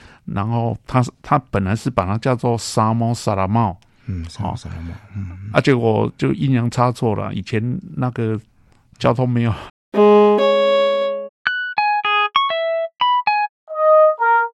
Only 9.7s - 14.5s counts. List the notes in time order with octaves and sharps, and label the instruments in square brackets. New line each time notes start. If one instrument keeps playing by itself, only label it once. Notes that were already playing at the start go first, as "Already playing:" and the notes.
[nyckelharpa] G#3
C#5
[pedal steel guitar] F#6
G#5
G#4
C#6
E5
B5
G#5
[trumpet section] D#5
A#4